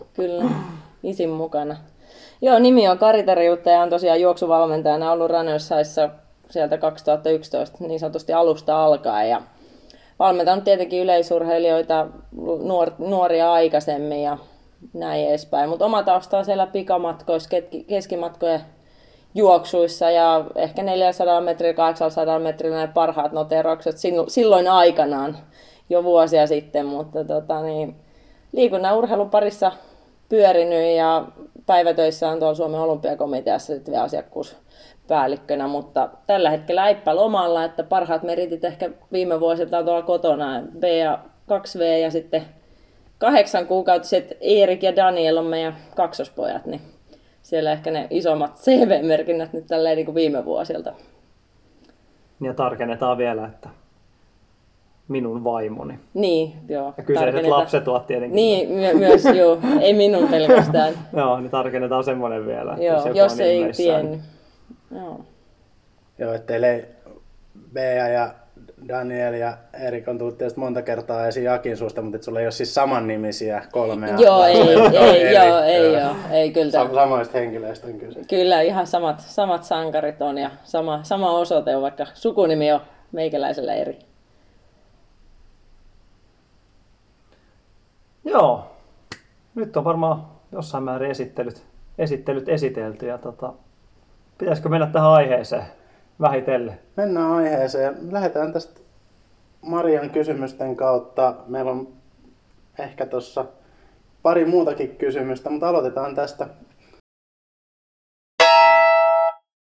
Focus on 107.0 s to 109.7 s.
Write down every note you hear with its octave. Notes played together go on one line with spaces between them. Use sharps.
E5 G#5 A#5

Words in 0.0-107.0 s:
kyllä. Isin mukana. Joo, nimi on Kari Terjutta ja on tosiaan juoksuvalmentajana ollut Runners Highissa sieltä 2011 niin sanotusti alusta alkaen. Ja valmentanut tietenkin yleisurheilijoita, nuor, nuoria aikaisemmin ja näin edespäin. Mutta oma tausta on siellä pikamatkoissa, keskimatkojen juoksuissa ja ehkä 400 metrillä, 800 metrillä ne parhaat noteraukset sinu- silloin aikanaan, jo vuosia sitten, mutta tota, niin, liikunnan urheilun parissa pyörinyt ja päivätöissä on tuolla Suomen olympiakomiteassa sitten vielä asiakkuuspäällikkönä, mutta tällä hetkellä äippä lomalla, että parhaat meritit ehkä viime vuosilta on tuolla kotona, B ja 2V ja sitten kahdeksan kuukautiset Erik ja Daniel on meidän kaksospojat, niin siellä ehkä ne isommat CV-merkinnät nyt tälleen niin kuin viime vuosilta. Ja tarkennetaan vielä, että minun vaimoni. Niin, joo. Ja kyseiset tarkennetaan- lapset ovat tietenkin. Niin, my- myös joo. Ei minun pelkästään. Joo, niin tarkennetaan semmoinen vielä. joo, jos on ei tiennyt. Joo. Joo, että teille ei Bea ja Daniel ja Erik on tullut tietysti monta kertaa esiin Jakin suusta, mutta et sulla ei ole siis samannimisiä kolmea. Joo, ei, ei, eri. joo, ei, joo, ei kyllä. Sam- samoista henkilöistä on kyse. Kyllä ihan samat, samat sankarit on ja sama, sama osoite on, vaikka sukunimi on meikäläisellä eri. Joo. Nyt on varmaan jossain määrin esittelyt, esittelyt esitelty ja tota, pitäisikö mennä tähän aiheeseen vähitellen? Mennään aiheeseen. Lähdetään tästä Marian kysymysten kautta. Meillä on ehkä tuossa pari muutakin kysymystä, mutta aloitetaan tästä